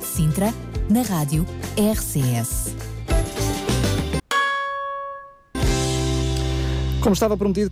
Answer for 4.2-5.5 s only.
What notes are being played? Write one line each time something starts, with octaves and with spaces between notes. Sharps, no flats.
C#5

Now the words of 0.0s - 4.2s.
de Sintra, na rádio RCS.